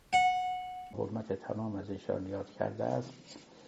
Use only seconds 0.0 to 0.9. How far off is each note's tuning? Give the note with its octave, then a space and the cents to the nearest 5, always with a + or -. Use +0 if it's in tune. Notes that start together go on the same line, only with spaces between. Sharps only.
F#5 -15